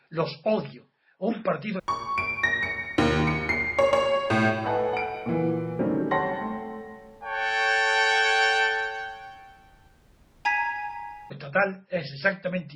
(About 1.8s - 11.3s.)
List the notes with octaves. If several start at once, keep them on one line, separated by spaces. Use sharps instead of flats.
C#6
D7
A#6
C#7
D#2
C#7
C7
C#5
C#5
A2
A4 B4 D#5 F#5 G#5 A5
F#5 D7
A#2 E3
D#3 F#3 G3 A3 C4 C#4
C#5 F#5 G5 A5 C6 A#6
A3
A4 C#5 F#5 G5 A5
G#5 A#5 G#6 B6 D#7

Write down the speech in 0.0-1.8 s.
Los odio. Un partido